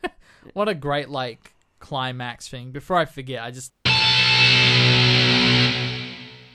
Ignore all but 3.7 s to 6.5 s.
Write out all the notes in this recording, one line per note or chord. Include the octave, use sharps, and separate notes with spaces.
B1 A5